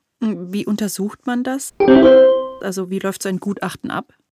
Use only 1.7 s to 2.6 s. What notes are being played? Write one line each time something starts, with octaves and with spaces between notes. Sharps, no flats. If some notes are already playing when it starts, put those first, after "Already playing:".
G4
C4
E4
C5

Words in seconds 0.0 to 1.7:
Wie untersucht man das?